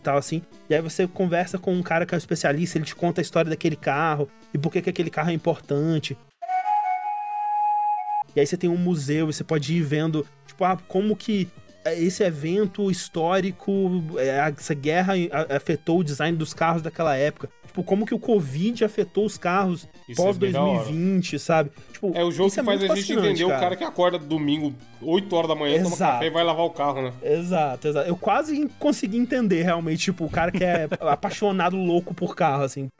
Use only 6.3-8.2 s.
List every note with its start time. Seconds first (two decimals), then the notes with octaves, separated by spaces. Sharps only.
6.42 F5
6.47 F#5
6.64 G#5
6.83 F#5
7.00 G#5
7.97 F#5
8.06 G#5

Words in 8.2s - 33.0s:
E aí você tem um museu e você pode ir vendo, tipo, ah, como que esse evento histórico, é, essa guerra afetou o design dos carros daquela época. Tipo, como que o Covid afetou os carros Isso é pós bem da hora. 2020, sabe? Tipo, É o jogo isso que faz muito a gente entender o cara que acorda domingo, 8 horas da manhã, toma Exato. café e vai lavar o carro, né? Exato, exato. Eu quase consegui entender realmente, tipo, o cara que é apaixonado louco por carro, assim,